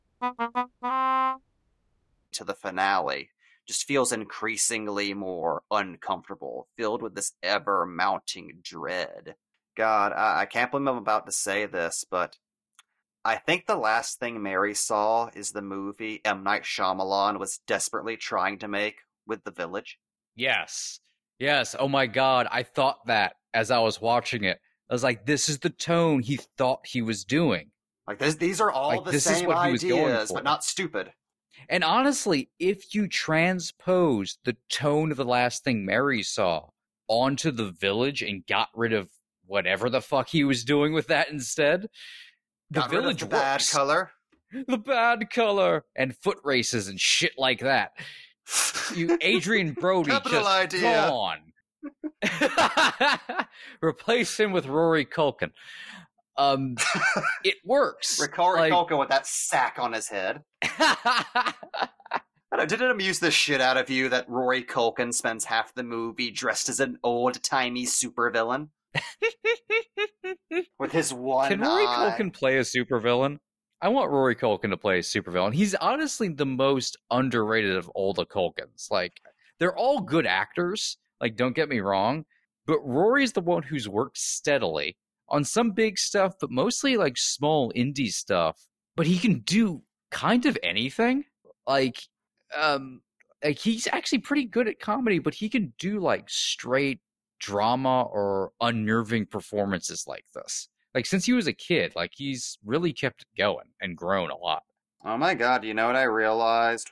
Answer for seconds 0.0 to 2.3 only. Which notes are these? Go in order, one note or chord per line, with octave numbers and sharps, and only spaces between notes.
B3
A#3
B3
B3
C4